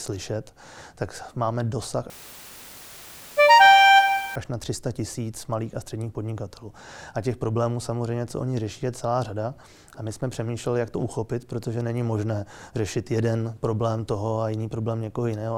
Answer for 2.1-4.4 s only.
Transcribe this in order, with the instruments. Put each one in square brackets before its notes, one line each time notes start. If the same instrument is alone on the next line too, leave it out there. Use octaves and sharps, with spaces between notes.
[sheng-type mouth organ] D5
A#5
G5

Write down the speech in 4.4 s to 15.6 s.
až na 300 tisíc malých a středních podnikatelů. A těch problémů samozřejmě, co oni řeší, je celá řada. A my jsme přemýšleli, jak to uchopit, protože není možné řešit jeden problém toho a jiný problém někoho jiného.